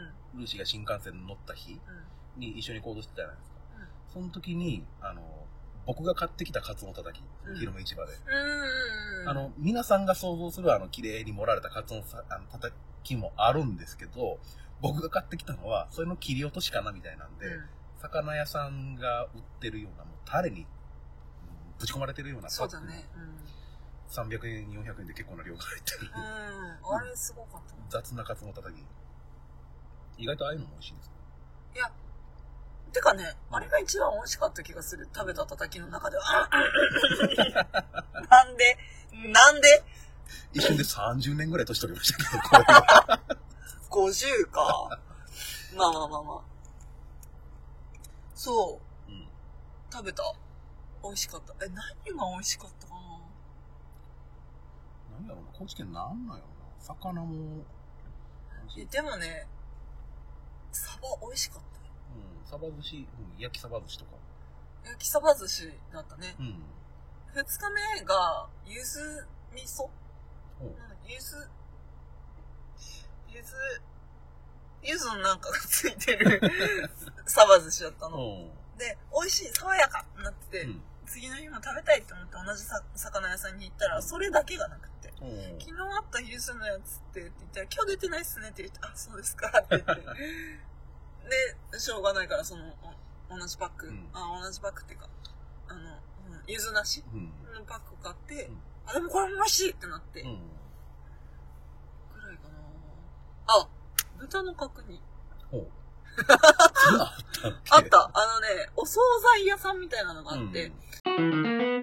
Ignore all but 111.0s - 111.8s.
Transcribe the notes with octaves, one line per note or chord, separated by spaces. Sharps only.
F#4
E3
D#3
A#3
B3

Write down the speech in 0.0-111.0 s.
うん。ルーシーが新幹線に乗った日？に一緒に行動してたじゃないですか。その時に、あの、僕が買ってきたカツオのたたき、うん昼の市場で。あの、皆さんが想像するあの、綺麗に盛られたカツオのさあのたたきもあるんですけど、僕が買ってきたのは、それの切り落としかなみたいなんで、うん、魚屋さんが売ってるような、もうタレにうんぶち込まれてるようなそうだね。うん。300円、400円で結構な量が入ってる。うん。あれすごかったな。雑なカツオのたたき。意外とああいうのも美味しいです。いや、てかね、あれが一番美味しかった気がする。食べたたたきの中では。なんでなんで？一瞬で30年ぐらい年取りましたけど、これが。?50 か。まあまあまあまあ。そう。うん。食べた。美味しかった。え、何が美味しかったかな？何やろうな、高知県なんなんやろうな。魚も、え、でもね、サバ美味しかったよ。うん、サバ寿司、うん、焼きサバ寿司とか。焼きサバ寿司だったね。うん。二日目が、ゆず味噌？おうなんだゆず、ゆず、ゆずのなんかがついてるサバ寿司だったの。おうで、美味しい、爽やかになってて、うん。次の日も食べたいって思って同じさ魚屋さんに行ったら、それだけがなくて。おう昨日あったゆずのやつってって言ったら、今日出てないっすねって言って、あ、そうですかって言って。で、しょうがないから、その、お同じパック、うんあ、同じパックっていうか、あの、うんゆずなしうん。のパック買って、うんあ、でもこれも美味しいってなって、うん。くらいかなあ、豚の角煮。おあったあのね、お惣菜屋さんみたいなのがあって、うん